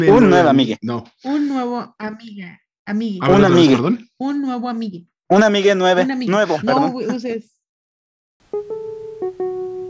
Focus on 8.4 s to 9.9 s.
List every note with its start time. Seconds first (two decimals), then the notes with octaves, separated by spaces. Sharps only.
8.53 G#4
8.70 A4
9.22 F#4
9.40 F#4